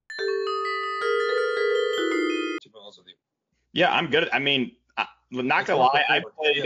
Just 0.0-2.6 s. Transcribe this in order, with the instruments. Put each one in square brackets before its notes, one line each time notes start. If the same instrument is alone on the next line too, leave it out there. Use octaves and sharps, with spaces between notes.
[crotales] A6
[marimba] G4 A4
[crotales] C#6
D#6
B6
D#6
[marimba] G#4 A#4 [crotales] F6
[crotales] A6
[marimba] A4 B4
[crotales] F6
[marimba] G#4 A#4 [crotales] B6
[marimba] A4 B4
[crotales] G7
[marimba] E4 F#4 [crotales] G7
[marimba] D#4 F4 [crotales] C7
[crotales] D#7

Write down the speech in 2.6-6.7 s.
To be honest with you. Yeah, I'm good. I mean, I, not gonna lie, I played.